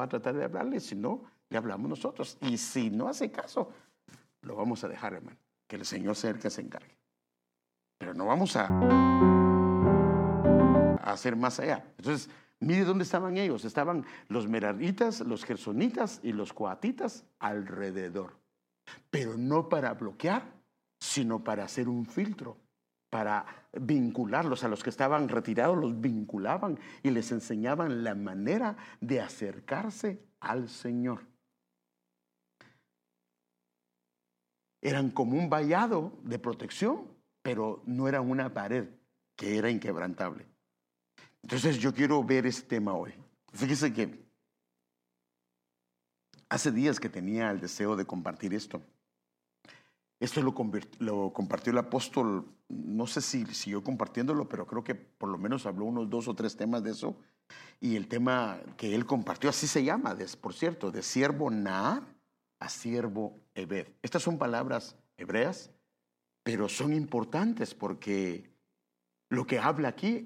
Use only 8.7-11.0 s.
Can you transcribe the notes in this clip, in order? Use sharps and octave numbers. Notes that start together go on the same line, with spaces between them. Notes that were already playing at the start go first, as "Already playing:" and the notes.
Already playing: F#2 F#3
B3
C4
F#2 F#3
E2 B2 G3
E2 B2 G3 D4
C4
D4